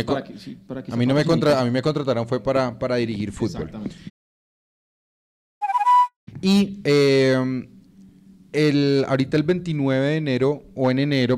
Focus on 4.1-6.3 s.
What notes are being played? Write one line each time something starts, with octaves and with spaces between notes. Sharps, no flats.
G#5
G5
B5
G#5
B5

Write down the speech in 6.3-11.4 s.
Y eh, el, ahorita el 29 de enero, o en enero